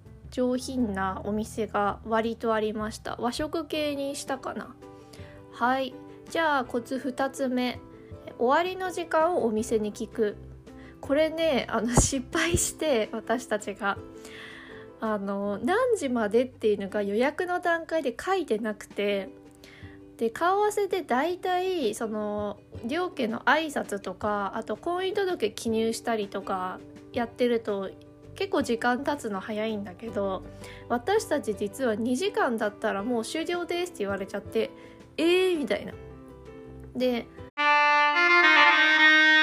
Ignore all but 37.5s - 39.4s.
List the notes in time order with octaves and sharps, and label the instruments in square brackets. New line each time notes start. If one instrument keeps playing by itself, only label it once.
[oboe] D4
F4
F4
D#4
D4
F4
D#4
D#4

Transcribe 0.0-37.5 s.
上品なお店が割とありました。和食系にしたかな。はい。じゃあコツ2つ目。終わりの時間をお店に聞く。これねあの失敗して私たちが。あの何時までっていうのが予約の段階で書いてなくてで顔合わせで大体その両家の挨拶とかあと婚姻届記入したりとかやってると結構時間経つの早いんだけど 私たち実は2時間だったらもう終了ですって言われちゃって えーみたいな。で